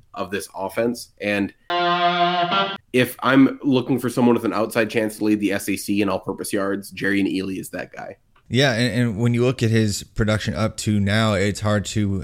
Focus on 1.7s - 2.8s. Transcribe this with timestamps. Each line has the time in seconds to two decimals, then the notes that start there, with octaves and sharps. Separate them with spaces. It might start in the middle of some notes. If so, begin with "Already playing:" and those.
Already playing: F3
2.52 G3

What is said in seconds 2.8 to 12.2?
if I'm looking for someone with an outside chance to lead the SEC in all-purpose yards, Jerrion Ealy is that guy. Yeah, and, and, when you look at his production up to now, it's hard to